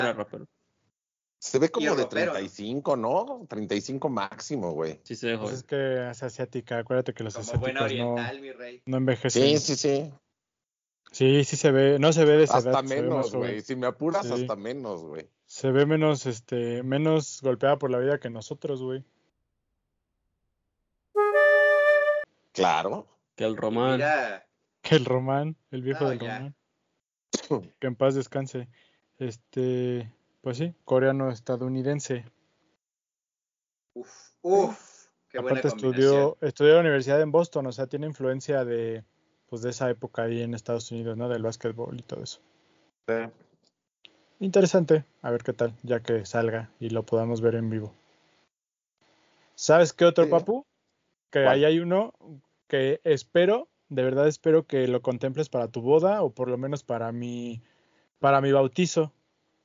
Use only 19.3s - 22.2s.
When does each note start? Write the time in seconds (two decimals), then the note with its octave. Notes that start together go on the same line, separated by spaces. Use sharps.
21.16 G#4
21.33 D5